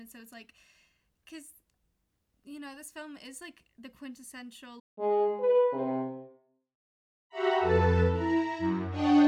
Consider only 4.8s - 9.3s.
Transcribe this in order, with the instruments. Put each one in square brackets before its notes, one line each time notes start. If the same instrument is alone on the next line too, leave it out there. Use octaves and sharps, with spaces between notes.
[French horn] G#3
B4
C3
[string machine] F#4 G4 E5 F#5 A#5 B5
F2 A4 B4 A5
E4 A#5
F#2
D4 C#5 D#5 F#5 G5 A5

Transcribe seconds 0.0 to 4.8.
and so it's like, because you know this film is like the quintessential